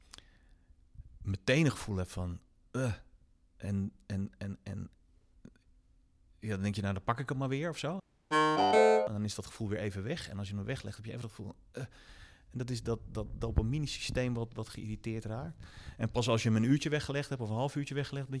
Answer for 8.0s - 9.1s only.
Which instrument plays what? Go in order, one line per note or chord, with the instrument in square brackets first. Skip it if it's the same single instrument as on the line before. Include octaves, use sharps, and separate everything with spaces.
[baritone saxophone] D#3
[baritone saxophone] G2 [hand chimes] F5 F#5 A5
[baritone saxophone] A3 [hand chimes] C5 D#5